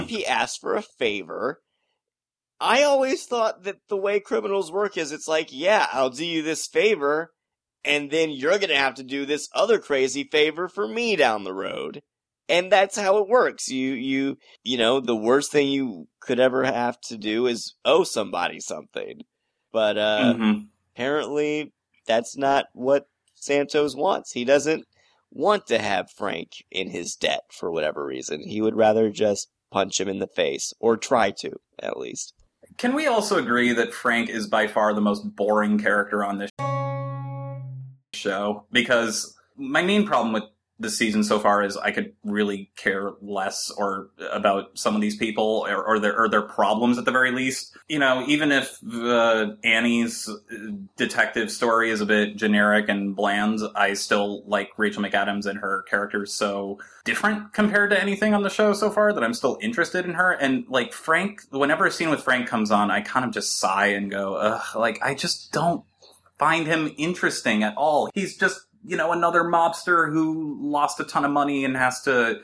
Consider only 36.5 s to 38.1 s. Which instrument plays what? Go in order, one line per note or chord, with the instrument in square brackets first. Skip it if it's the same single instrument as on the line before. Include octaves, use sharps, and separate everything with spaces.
[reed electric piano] C3 [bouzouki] C#4